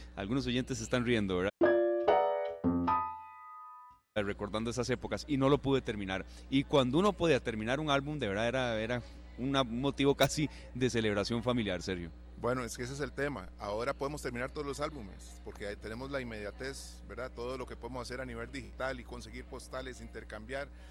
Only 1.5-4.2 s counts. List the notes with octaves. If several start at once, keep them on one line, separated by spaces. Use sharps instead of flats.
F4 D5 G#6
G#4 B4 D5 E5 F#5 A#5
F2
A5 B5 D#6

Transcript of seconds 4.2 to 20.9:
Recordando esas épocas y no lo pude terminar. Y cuando uno podía terminar un álbum, de verdad era, era un motivo casi de celebración familiar, serio. Bueno, es que ese es el tema. Ahora podemos terminar todos los álbumes, porque tenemos la inmediatez, ¿verdad? Todo lo que podemos hacer a nivel digital y conseguir postales, intercambiar,